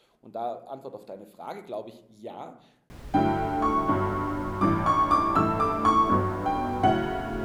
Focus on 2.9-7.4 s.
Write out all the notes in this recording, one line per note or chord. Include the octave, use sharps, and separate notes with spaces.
G2 D3 F#3 A3 E4 G5
C#6
G1 G2 F#3
A1 G2 E3 G3 D6
C#6
D6
A1 G2 E3 A3 E6
D6
C#6
G1 G2 F#3 B3
G5
D2 C#3 F#3 C#4 E4 F#5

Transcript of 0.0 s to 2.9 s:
Und da Antwort auf deine Frage, glaube ich, ja,